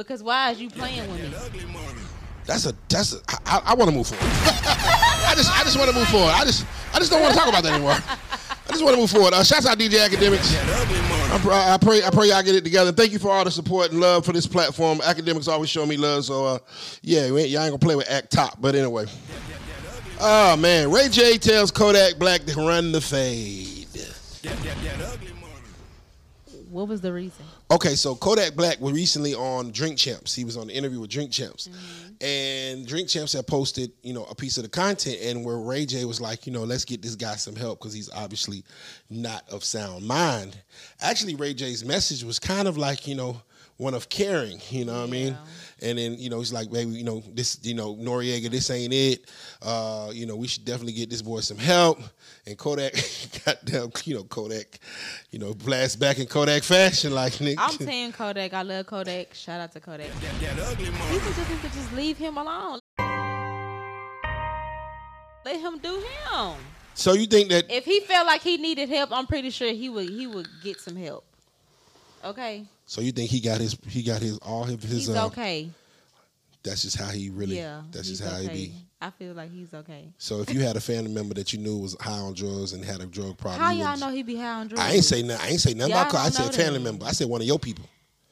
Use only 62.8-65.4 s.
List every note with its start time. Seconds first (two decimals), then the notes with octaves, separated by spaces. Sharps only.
62.99 G#2 G3 D4 G4 C5 B5 C7
64.24 B1 G2 C3 D#5 A#5